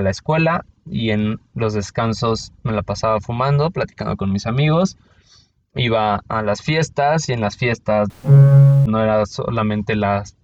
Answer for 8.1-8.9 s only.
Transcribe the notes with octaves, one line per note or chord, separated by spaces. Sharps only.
C#3